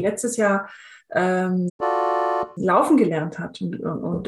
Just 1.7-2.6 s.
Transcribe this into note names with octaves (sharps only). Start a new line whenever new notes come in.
F4 F#4 A4 D5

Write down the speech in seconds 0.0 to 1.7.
letztes Jahr ähm,